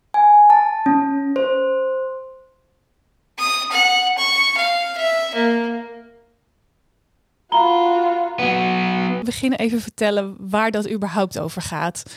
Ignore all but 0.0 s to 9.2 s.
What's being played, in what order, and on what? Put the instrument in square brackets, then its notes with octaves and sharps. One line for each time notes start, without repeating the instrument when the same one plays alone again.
[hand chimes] G#5
A5
C#4
C5
[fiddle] D#6
F#5
C#6
F5
E5
A#3
[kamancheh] F4 F#4 [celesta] A#5 B5 G7
[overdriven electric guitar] F#3 B3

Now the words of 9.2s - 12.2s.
beginnen even vertellen waar dat überhaupt over gaat?